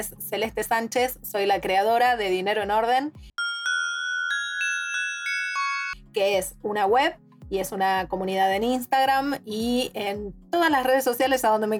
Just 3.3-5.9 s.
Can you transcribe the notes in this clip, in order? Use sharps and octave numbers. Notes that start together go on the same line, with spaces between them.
F6
F#6
G#6
E7
F#6
C#7
C#6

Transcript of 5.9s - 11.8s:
que es una web y es una comunidad en Instagram y en todas las redes sociales a donde me